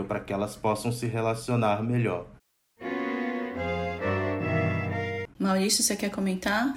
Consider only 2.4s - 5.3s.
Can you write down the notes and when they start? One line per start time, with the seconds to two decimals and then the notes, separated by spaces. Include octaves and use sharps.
2.81 A#3 B3 C#4 F4 F#4
3.55 F2 G#4 C5 F5
4.00 G2 D4 F#4 A#4 C5 E5
4.38 G2 B2 D#3 E3 E5 F5
4.91 A#4 F5